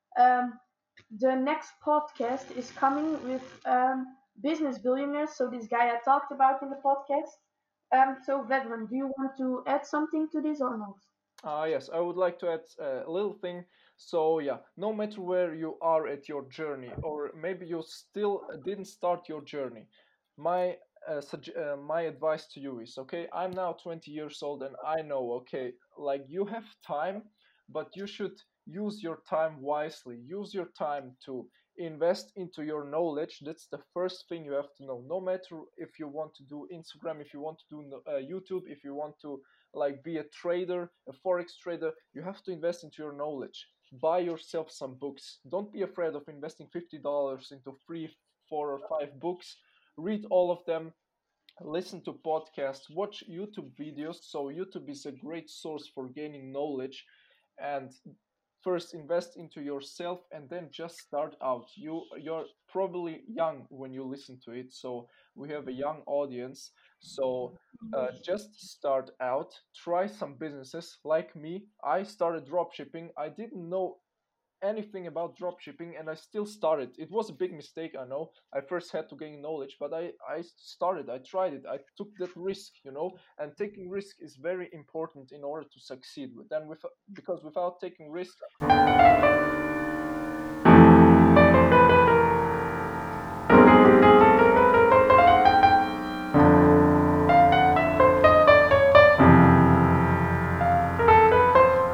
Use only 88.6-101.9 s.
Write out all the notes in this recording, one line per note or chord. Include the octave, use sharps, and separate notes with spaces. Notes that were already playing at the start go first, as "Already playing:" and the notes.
Already playing: D#2 D3 B3
G5
F#5
F5
E5
D5
F1 F2 C3 E3 A3
D5
C5
B4
B4
A#4
B1 B2 G#3 C4 A#4
G#4
G4
G#4
A4
A#4
B4
A#4
C5
C5
F5
F#5
G5
G5
G1 F2 D3
F5
F#5
E5
C5
D#5
D5
C#5
D5
F#1 F2 C3 E3
F5
A#4
A4
B4
C5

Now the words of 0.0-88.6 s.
Um, the next podcast is coming with um, business billionaires. So this guy I talked about in the podcast. Um, so Vedran, do you want to add something to this or not? Uh, yes, I would like to add uh, a little thing. So, yeah, no matter where you are at your journey, or maybe you still didn't start your journey, my uh, uh, my advice to you is okay, I'm now 20 years old and I know, okay, like you have time, but you should use your time wisely. Use your time to invest into your knowledge. That's the first thing you have to know. No matter if you want to do Instagram, if you want to do uh, YouTube, if you want to like be a trader, a forex trader, you have to invest into your knowledge. Buy yourself some books. Don't be afraid of investing $50 into three, four, or five books. Read all of them. Listen to podcasts, watch YouTube videos. So, YouTube is a great source for gaining knowledge. And first invest into yourself and then just start out you you're probably young when you listen to it so we have a young audience so uh, just start out try some businesses like me i started dropshipping i didn't know anything about dropshipping and I still started. It was a big mistake, I know. I first had to gain knowledge, but I, I started, I tried it, I took that risk, you know, and taking risk is very important in order to succeed. Then, with, because without taking risk,